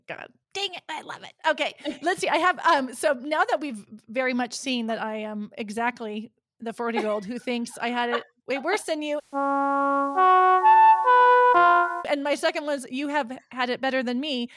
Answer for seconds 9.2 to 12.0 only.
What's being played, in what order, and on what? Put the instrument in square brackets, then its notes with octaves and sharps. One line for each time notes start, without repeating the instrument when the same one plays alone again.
[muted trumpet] C#4
F#4
A5
B4
F4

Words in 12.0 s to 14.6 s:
And my second was you have had it better than me.